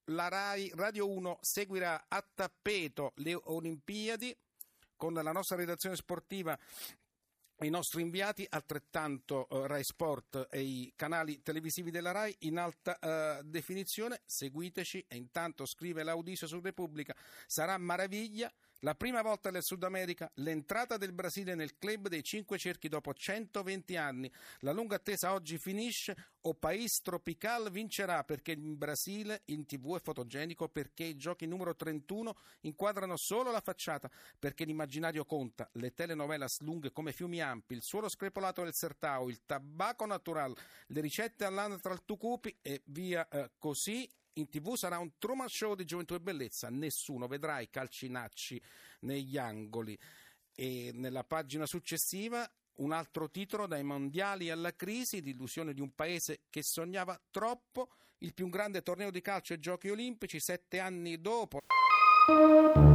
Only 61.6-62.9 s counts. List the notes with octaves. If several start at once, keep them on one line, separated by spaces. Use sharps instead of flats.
C6
D#6
D#4
D2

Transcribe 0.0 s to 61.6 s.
La RAI Radio 1 seguirà a tappeto le Olimpiadi con la nostra redazione sportiva i nostri inviati, altrettanto uh, Rai Sport e i canali televisivi della Rai in alta uh, definizione. Seguiteci e intanto scrive l'Audicio su Repubblica. Sarà maraviglia la prima volta nel Sud America l'entrata del Brasile nel club dei cinque cerchi dopo 120 anni. La lunga attesa oggi finisce o País Tropical vincerà perché in Brasile in tv è fotogenico, perché i giochi numero 31 inquadrano solo la facciata, perché l'immaginario conta, le telenovelas lunghe come fiumi ampi, il suolo screpolato del Sertao, il tabacco natural, le ricette all'anatra al Tucupi e via eh, così in tv sarà un Truman Show di gioventù e bellezza, nessuno vedrà i calcinacci negli angoli. E nella pagina successiva un altro titolo dai mondiali alla crisi, l'illusione di un paese che sognava troppo, il più grande torneo di calcio ai giochi olimpici, sette anni dopo